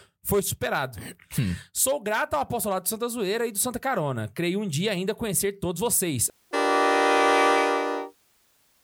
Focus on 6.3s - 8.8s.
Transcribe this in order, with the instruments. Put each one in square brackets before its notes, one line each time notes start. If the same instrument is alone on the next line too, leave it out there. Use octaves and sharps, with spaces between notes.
[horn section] D4 F4 G4 A#4 B4 D#5